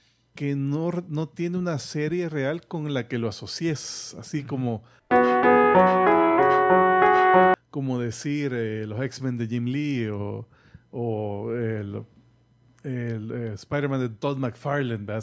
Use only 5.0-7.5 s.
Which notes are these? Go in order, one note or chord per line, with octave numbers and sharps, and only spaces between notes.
B3 F#4
B3 G#4
F#3 F#4
E4 G#4
C#3 F#4
F#3
G#4
F#3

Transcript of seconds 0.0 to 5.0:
que no, no tiene una serie real con la que lo asocies, así como,